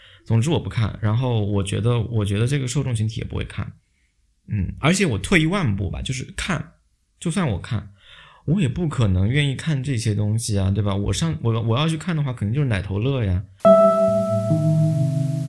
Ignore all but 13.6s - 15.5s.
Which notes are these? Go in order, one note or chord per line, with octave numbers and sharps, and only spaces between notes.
G3 E5
A2
D#3
C3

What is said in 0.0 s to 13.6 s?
总之我不看，然后我觉得我觉得这个受众群体也不会看，嗯，而且我退一万步吧，就是看，就算我看，我也不可能愿意看这些东西啊，对吧？我上我我要去看的话，肯定就是奶头乐呀，